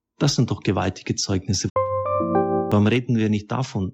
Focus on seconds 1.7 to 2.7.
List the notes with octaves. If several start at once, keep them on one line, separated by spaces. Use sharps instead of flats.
G2 C5 C6
D5 D6
F3 A#3 E4
G4 G5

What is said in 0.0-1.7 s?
Das sind doch gewaltige Zeugnisse.